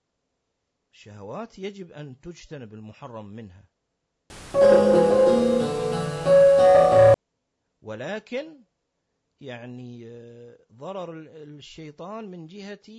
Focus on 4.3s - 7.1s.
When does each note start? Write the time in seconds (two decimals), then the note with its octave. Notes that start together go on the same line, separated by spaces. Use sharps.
4.54 C#5
4.61 G#3 C5
4.72 B4
4.77 C5
4.93 E3 B4
5.11 C5
5.27 A#3 B4
5.60 D3
5.92 E3
6.25 E3 C#5
6.58 B3 C#5
6.74 D5
6.91 A2 C#5